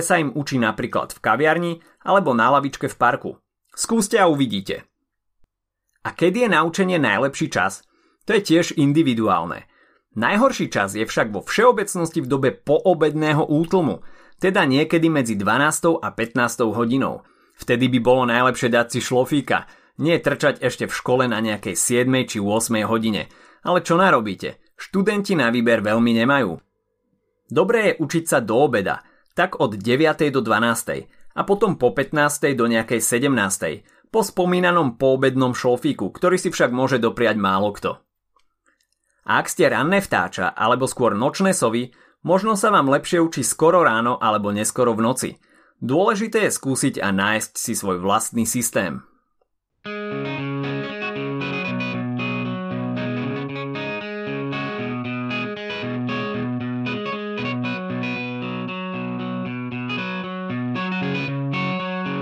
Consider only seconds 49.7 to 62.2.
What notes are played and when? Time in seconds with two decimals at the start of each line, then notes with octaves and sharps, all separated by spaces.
49.86 G#3
50.11 C#3
50.25 D#4
50.38 C#3
50.63 G#3 B3
50.83 C#4
50.89 G#3
51.02 F#4
51.16 C#3
51.41 F#3 B4
51.53 G#4
51.65 B4
51.67 B2
51.80 B4
51.93 B2
52.19 F#3 G#4
52.45 F#3
52.71 B2
52.97 G#3 D#4
53.16 B3
53.23 C#3
53.36 B3
53.49 C#3
53.56 C#4
53.75 G#3 D#4
54.01 G#3
54.27 C#3
54.52 G#3 F#4
54.78 B2
55.05 B2
55.30 G#3 G#4
55.57 G#3
55.70 B4
55.83 B2
56.08 G#3 C#5
56.34 B2
56.61 B2
56.86 G#3 B4
57.06 C#5
57.12 G#3
57.38 B2 B4
57.45 C#5
57.64 F#3 B4
57.90 B2
58.03 B4
58.16 B2
58.42 F#3
58.68 F#3
58.94 B2
59.20 F#3
59.46 B2
59.72 B2
59.89 G#4
59.98 F#3 B4
60.24 F#3
60.50 B2
60.75 F#3 C#5
60.92 F#4
61.01 C#3 G#4
61.15 B4
61.28 C#3
61.53 F#3 C#5
61.80 F#3
62.06 C#3